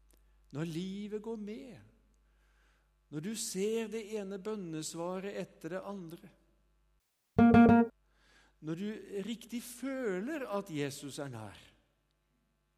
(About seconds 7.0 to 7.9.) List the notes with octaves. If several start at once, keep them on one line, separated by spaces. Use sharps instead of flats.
A#3
A#3
A#3